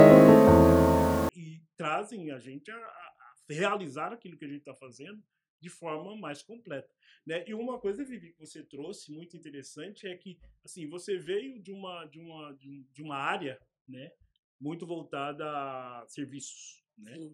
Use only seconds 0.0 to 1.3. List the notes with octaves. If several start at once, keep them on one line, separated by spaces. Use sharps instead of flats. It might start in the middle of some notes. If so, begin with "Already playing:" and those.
Already playing: D#3 G#3 E4 C#5 D#5 E5
C4
A3
E2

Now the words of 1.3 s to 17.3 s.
E trazem a gente a- a realizar aquilo que a gente está fazendo de forma mais completa, né? E uma coisa, Vivi, que você trouxe muito interessante é que assim você veio de uma de uma de, um- uma área, né? Muito voltada a serviços, né?